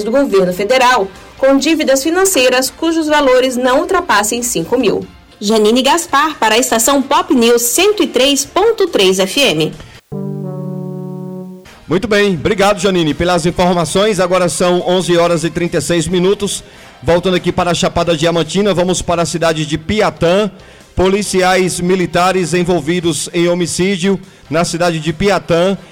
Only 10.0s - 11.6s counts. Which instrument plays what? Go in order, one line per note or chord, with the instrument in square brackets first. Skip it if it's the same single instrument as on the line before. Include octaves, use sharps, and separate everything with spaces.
[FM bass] D3 [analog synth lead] G3
[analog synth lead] F#3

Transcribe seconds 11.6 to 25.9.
Muito bem, obrigado Janine pelas informações. Agora são 11 horas e 36 minutos. Voltando aqui para a Chapada Diamantina, vamos para a cidade de Piatã. Policiais militares envolvidos em homicídio na cidade de Piatã